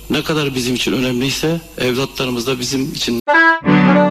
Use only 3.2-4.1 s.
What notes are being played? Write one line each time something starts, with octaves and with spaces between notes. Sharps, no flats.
D4
E4
D3 F#3 B3 D4
C#4
D4